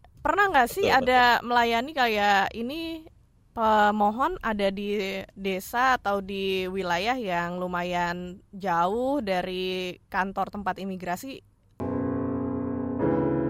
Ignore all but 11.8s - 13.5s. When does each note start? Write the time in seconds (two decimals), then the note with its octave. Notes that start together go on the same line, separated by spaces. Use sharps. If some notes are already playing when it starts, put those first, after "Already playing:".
Already playing: F#1 E2 B2
12.99 D2 C#3 E3